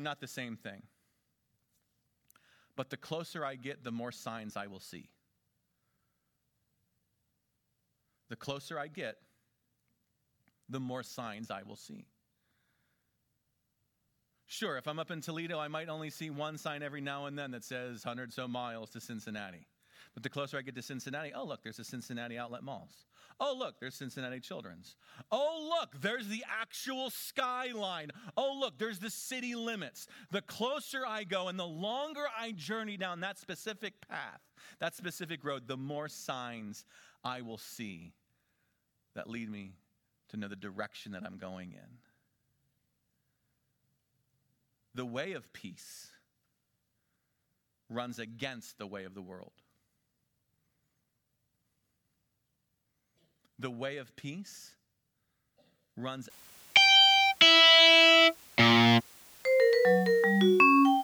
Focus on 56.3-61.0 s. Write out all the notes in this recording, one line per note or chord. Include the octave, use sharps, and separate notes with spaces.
G5
E4
A#2
C5
A#4
B4
F#3
A#4
G3
F#4
C#4
G5